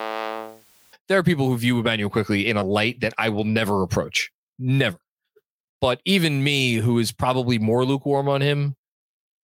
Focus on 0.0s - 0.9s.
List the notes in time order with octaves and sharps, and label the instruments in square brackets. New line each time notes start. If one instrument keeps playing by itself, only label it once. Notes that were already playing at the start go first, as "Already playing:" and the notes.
Already playing: [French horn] A2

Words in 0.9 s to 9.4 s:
There are people who view Immanuel Quickley in a light that I will never approach. Never. But even me, who is probably more lukewarm on him,